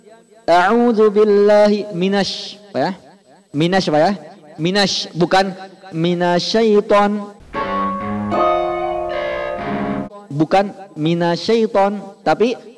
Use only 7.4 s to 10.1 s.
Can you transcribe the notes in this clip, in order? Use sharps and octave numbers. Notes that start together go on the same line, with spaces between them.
G2 G3 C5 C#5 A5
G#2
F3 D#5 F#5 A5
C5 D5
G2 C#3 G#3